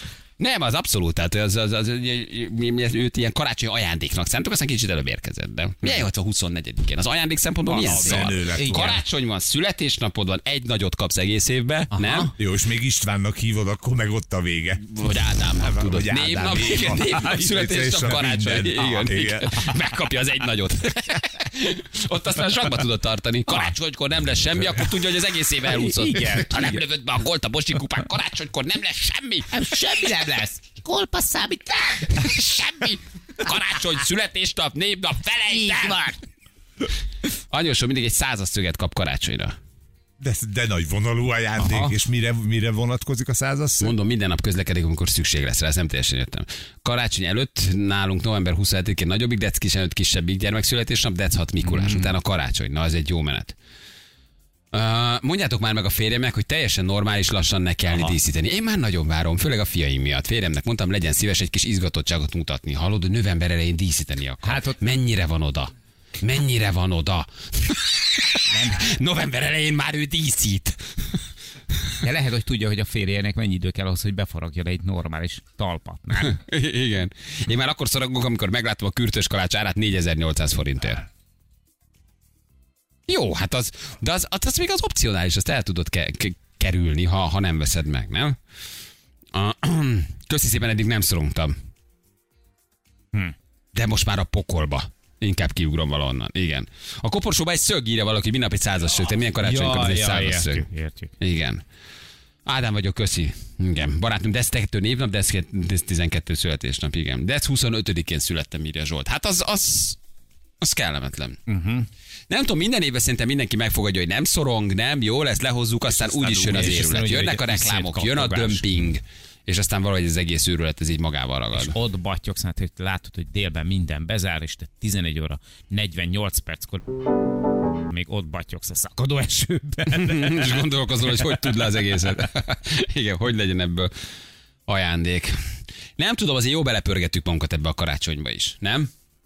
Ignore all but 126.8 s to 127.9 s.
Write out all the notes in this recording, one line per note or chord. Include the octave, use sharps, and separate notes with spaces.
C3
G3 B3 D4 A4
C3
G3 B3 D4 A4
E2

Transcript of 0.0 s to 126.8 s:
Nem, az abszolút, tehát az, az, az, mi, mi, őt ilyen karácsonyi ajándéknak szántuk, aztán kicsit előbb érkezett, de milyen jó, hogy a 24-én? Az ajándék szempontból milyen Az szar? Karácsony van, születésnapod van, egy nagyot kapsz egész évbe, Aha. nem? Jó, és még Istvánnak hívod, akkor meg ott a vége. Vagy Ádámnak, tudod. Vagy Ádám, Névnap, így igen, névnap, születésnap, karácsony. Igen, igen. Megkapja az egy nagyot. Ott aztán sakba tudod tartani. Karácsonykor nem lesz semmi, akkor tudja, hogy az egész év elúszott. Ha nem lövöd be a gólt a Bosi kupán, karácsonykor nem lesz semmi. Semmi nem lesz. Kolpa számít. Semmi. Karácsony, születésnap, névnap, Így felejt el. van. Anyósom mindig egy százas szöget kap karácsonyra. De, de nagy vonalú ajándék, Aha. és mire, mire vonatkozik a százas? Mondom, minden nap közlekedik, amikor szükség lesz rá, ezt nem teljesen értem. Karácsony előtt nálunk november 27-én nagyobbik, Dec kis előtt kisebbik gyermekszületésnap, Dec 6 Mikulás, Hmm. utána karácsony. Na, ez egy jó menet. Uh, mondjátok már meg a férjemnek, hogy teljesen normális lassan ne kellni Aha. díszíteni. Én már nagyon várom, főleg a fiaim miatt. Férjemnek mondtam, legyen szíves egy kis izgatottságot mutatni. Hallod, hogy november elején díszíteni akar. Hát ott- Mennyire van oda? Mennyire van oda? Nem. November elején már ő díszít. De lehet, hogy tudja, hogy a férjének mennyi idő kell ahhoz, hogy befaragja le egy normális talpat. Igen. Én már akkor szorongok, amikor megláttam a kürtös kalács árát 4800 forintért. Jó, hát az, de az, az, az még az opcionális, azt el tudod ke- ke- kerülni, ha, ha nem veszed meg, nem? A, köszi szépen, eddig nem szorongtam. Hm. De most már a pokolba. Inkább kiugrom valahonnan. Igen. A koporsóban egy szög írja valaki, minden nap egy százas szög. Te milyen karácsonykor ez egy százas szög? értjük, értjük. Igen. Ádám vagyok, köszi. Igen. Barátom, de ez 2 névnap, de ez 12 születésnap, igen. De ez 25-én születtem, írja Zsolt. Hát az, az, az kellemetlen. Uh-huh. Nem tudom, minden évben szerintem mindenki megfogadja, hogy nem szorong, nem, jó lesz, lehozzuk, aztán aztán úgyis jön az úgy, és ugye Jönnek a reklámok, jön a dömping, és aztán valahogy az egész őrület ez így magával ragad. Ott batyogsz, hát hogy látod, hogy délben minden bezár, és te 11 óra 48 perckor